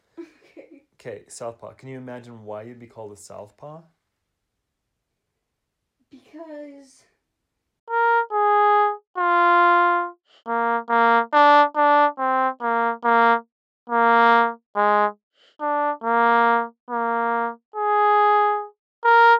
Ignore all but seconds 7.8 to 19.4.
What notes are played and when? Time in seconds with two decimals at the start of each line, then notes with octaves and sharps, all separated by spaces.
7.90 A#4
8.33 G#4
9.18 F4
10.48 A#3
10.90 A#3
11.33 D4
11.76 D4
12.19 C4
12.62 A#3
13.04 A#3
13.90 A#3
14.76 G#3
15.61 D4
16.04 A#3
16.90 A#3
17.76 G#4
19.05 A#4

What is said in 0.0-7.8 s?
Okay. Okay, southpaw. Can you imagine why you'd be called a southpaw? Because